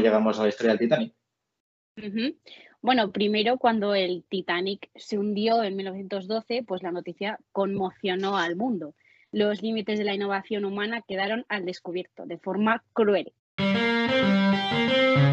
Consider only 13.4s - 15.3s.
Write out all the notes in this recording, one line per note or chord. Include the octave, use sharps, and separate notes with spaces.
G3
A#3
C4
G3
G4
A#3
C4
C#3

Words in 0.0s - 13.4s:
llegamos a la historia del Titanic. Bueno, primero, cuando el Titanic se hundió en 1912, pues la noticia conmocionó al mundo. Los límites de la innovación humana quedaron al descubierto de forma cruel,